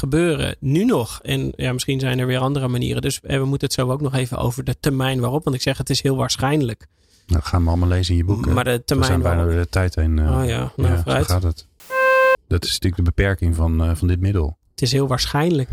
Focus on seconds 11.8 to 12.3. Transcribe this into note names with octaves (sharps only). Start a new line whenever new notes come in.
C5